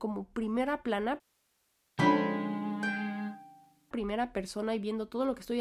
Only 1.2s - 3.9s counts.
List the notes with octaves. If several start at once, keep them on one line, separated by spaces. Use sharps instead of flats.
D3 F3 G#3 C#4 G5 B5 C#6
G5